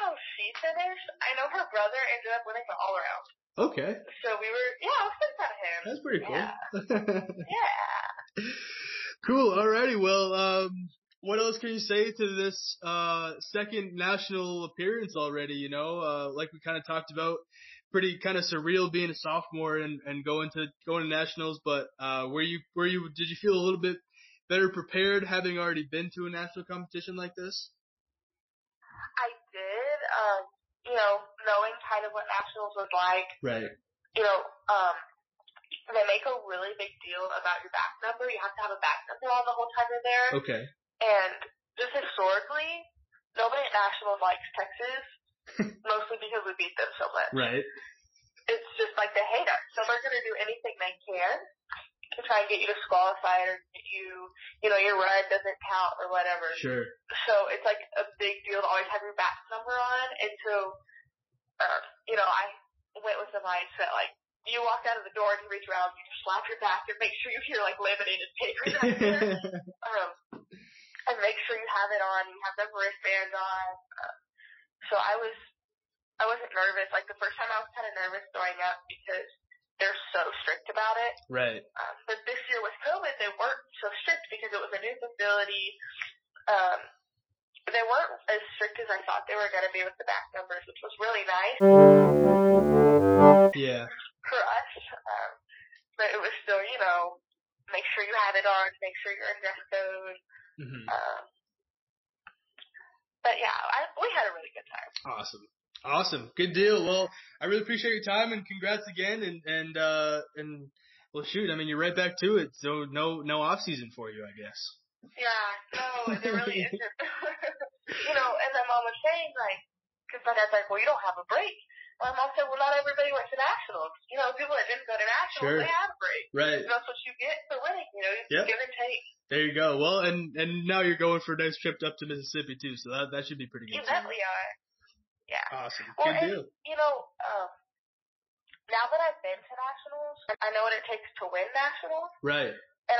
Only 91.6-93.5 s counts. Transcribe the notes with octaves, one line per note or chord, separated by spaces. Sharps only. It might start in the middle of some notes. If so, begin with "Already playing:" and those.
Already playing: G3
D3
D2
G3
D2
D3
A3
G2
D3 G3 D4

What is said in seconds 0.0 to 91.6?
how she finished. I know her brother ended up winning the all around. Okay. So we were, yeah, I was proud of him. That's pretty cool. Yeah. Yeah. cool. Alrighty. Well, um, what else can you say to this uh second national appearance already? You know, uh, like we kind of talked about, pretty kind of surreal being a sophomore and and going to going to nationals. But uh, were you were you did you feel a little bit better prepared having already been to a national competition like this? I did, um, you know, knowing kind of what nationals was like, Right. you know, um, they make a really big deal about your back number. You have to have a back number on the whole time you're there. Okay. And just historically, nobody at nationals likes Texas, mostly because we beat them so much. Right. It's just like they hate us. So they're going to do anything they can to try and get you disqualified or get you, you know, your run doesn't count or whatever. Sure. So it's like a big deal to always have your back number on. And so, um, you know, I went with the mindset like, you walk out of the door and you reach around, you slap your back and make sure you hear like laminated paper um, and make sure you have it on. You have the wristband on. Uh, so I was, I wasn't nervous. Like the first time I was kind of nervous throwing up because they're so strict about it. right. Um, but this year with COVID, they weren't so strict because it was a new facility. Um, they weren't as strict as I thought they were going to be with the back numbers, which was really nice